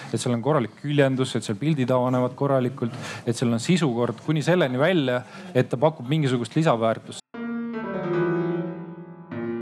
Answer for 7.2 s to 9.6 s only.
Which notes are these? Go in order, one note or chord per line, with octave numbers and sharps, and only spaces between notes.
A#3
A3
G3
F#3
F3
E3
A#2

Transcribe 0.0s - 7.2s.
et seal on korralik küljendus, et seal pildid avanevad korralikult, et seal on sisukord kuni selleni välja, et ta pakub mingisugust lisaväärtust.